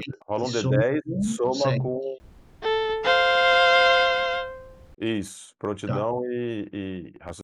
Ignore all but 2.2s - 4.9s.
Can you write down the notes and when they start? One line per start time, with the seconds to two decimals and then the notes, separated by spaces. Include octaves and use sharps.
2.63 A4
3.05 C5 F5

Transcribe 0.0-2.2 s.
rola um, D10. D10, rola um Soma D10, com soma com.